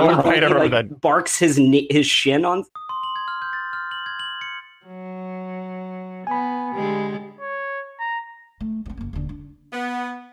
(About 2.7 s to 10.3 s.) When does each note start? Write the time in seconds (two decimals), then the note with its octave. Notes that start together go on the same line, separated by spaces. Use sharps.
2.75 D#6
2.89 C6
3.03 F#7
3.16 G#6
3.28 F6
3.42 G6
3.53 A6
3.73 F6
3.91 F#7
4.06 G#6
4.19 F#7
4.41 C#7
4.86 F#3
6.27 B3 G#5 B5
6.73 D3 G#3 G4
7.41 C#5
8.00 A#5
8.61 A3
8.86 G2 C4
8.97 F#1 A#3
9.13 D#1 D3
9.29 D4
9.73 B3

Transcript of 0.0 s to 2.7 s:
Oh, one right, point he like that. barks his knee, his shin on